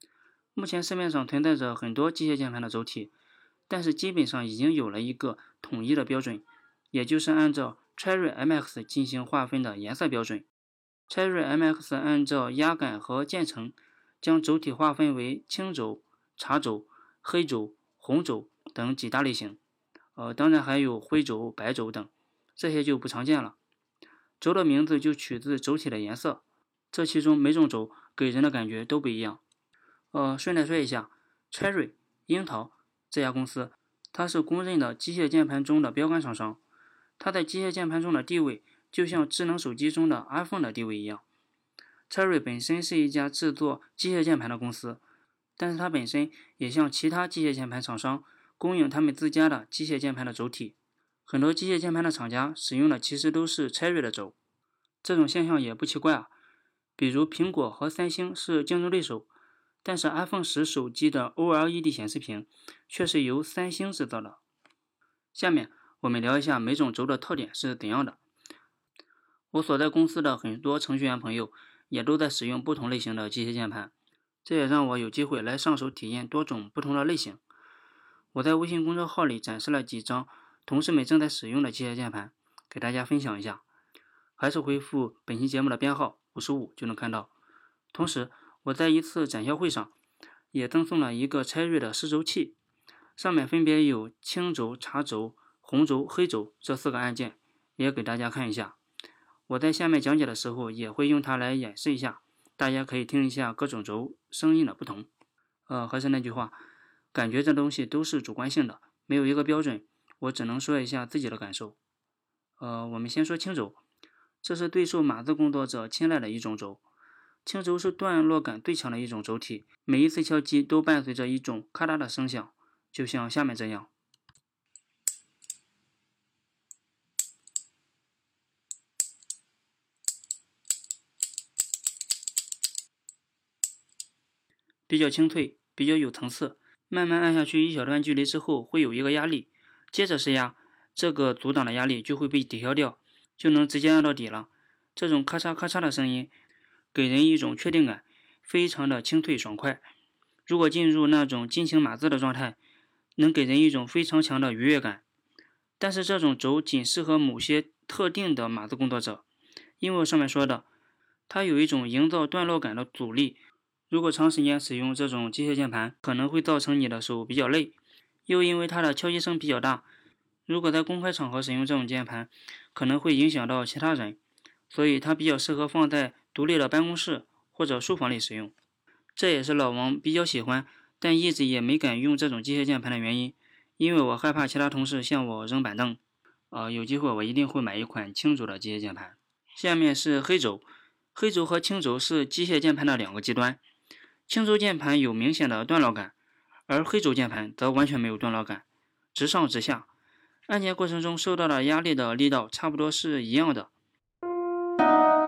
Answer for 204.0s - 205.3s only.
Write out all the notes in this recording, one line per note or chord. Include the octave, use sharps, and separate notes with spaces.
F4
D#4 D5 E5 F#5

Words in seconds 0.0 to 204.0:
目前市面上存在着很多机械键盘的轴体，但是基本上已经有了一个统一的标准，也就是按照 Cherry MX 进行划分的颜色标准。Cherry MX 按照压感和渐层，将轴体划分为青轴、茶轴、黑轴、红轴等几大类型。呃，当然还有灰轴、白轴等，这些就不常见了。轴的名字就取自轴体的颜色。这其中每种轴给人的感觉都不一样。呃，顺带说一下，Cherry 樱桃这家公司，它是公认的机械键盘中的标杆厂商。它在机械键盘中的地位，就像智能手机中的 iPhone 的地位一样。Cherry 本身是一家制作机械键盘的公司，但是它本身也向其他机械键盘厂商供应他们自家的机械键盘的轴体。很多机械键盘的厂家使用的其实都是 Cherry 的轴，这种现象也不奇怪啊。比如苹果和三星是竞争对手，但是 iPhone 十手机的 OLED 显示屏 却是由三星制造的。下面我们聊一下每种轴的特点是怎样的。我所在公司的很多程序员朋友也都在使用不同类型的机械键盘，这也让我有机会来上手体验多种不同的类型。我在微信公众号里展示了几张同事们正在使用的机械键盘，给大家分享一下。还是回复本期节目的编号。五十五就能看到。同时，我在一次展销会上也赠送了一个拆锐的试轴器，上面分别有青轴、茶轴、红轴、黑轴这四个按键，也给大家看一下。我在下面讲解的时候也会用它来演示一下，大家可以听一下各种轴声音的不同。呃，还是那句话，感觉这东西都是主观性的，没有一个标准，我只能说一下自己的感受。呃，我们先说青轴。这是最受码字工作者青睐的一种轴，青轴是段落感最强的一种轴体，每一次敲击都伴随着一种咔嗒的声响，就像下面这样，比较清脆，比较有层次。慢慢按下去一小段距离之后，会有一个压力，接着施压，这个阻挡的压力就会被抵消掉。就能直接按到底了。这种咔嚓咔嚓的声音，给人一种确定感，非常的清脆爽快。如果进入那种激情码字的状态，能给人一种非常强的愉悦感。但是这种轴仅适合某些特定的码字工作者，因为我上面说的，它有一种营造段落感的阻力。如果长时间使用这种机械键盘，可能会造成你的手比较累，又因为它的敲击声比较大。如果在公开场合使用这种键盘，可能会影响到其他人，所以它比较适合放在独立的办公室或者书房里使用。这也是老王比较喜欢，但一直也没敢用这种机械键盘的原因，因为我害怕其他同事向我扔板凳。呃，有机会我一定会买一款轻轴的机械键盘。下面是黑轴，黑轴和青轴是机械键盘的两个极端，青轴键盘有明显的段落感，而黑轴键盘则完全没有段落感，直上直下，按键过程中受到的压力的力道差不多是一样的，